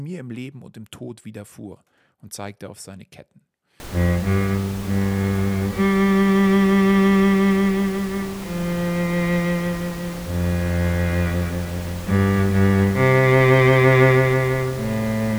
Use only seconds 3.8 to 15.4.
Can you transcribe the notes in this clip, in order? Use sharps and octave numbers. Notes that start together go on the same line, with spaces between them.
F2
G2
G2
G3
F3
F2
G2
G2
C3
A2